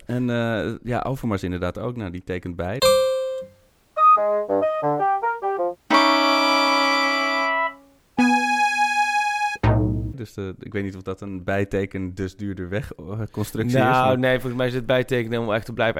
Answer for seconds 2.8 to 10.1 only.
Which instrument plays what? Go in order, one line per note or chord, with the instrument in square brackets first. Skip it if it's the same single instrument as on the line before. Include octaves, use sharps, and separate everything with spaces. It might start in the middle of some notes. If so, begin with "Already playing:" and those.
[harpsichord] C5 D6
[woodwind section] D#6
G#3
G2
D#5
D3
G4
A#4
G4
F3
[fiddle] C#4 D6 [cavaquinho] D#4 C#6 [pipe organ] E5 B5
[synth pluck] B3 [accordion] G#5
[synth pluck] B1 A2 D#4